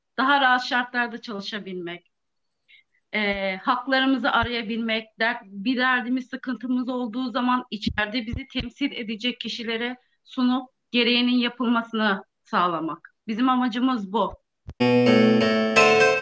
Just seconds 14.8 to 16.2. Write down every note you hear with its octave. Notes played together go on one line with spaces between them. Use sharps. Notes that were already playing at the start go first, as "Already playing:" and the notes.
Already playing: B2
A2
A2
D3 C5 E5
C5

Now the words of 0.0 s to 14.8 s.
daha rahat şartlarda çalışabilmek, e, haklarımızı arayabilmek, dert, bir derdimiz, sıkıntımız olduğu zaman içeride bizi temsil edecek kişilere sunup gereğinin yapılmasını sağlamak. Bizim amacımız bu.